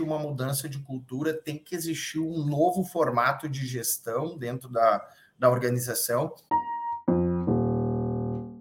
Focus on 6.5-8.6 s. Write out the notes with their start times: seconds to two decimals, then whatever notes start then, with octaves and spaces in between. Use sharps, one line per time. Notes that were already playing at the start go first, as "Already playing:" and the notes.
6.51 A#5
7.08 F2
7.47 D#1